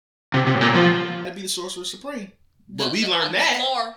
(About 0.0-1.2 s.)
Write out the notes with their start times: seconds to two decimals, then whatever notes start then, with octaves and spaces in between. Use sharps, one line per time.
0.34 C3
0.47 C3
0.55 A2
0.61 A#2
0.75 F3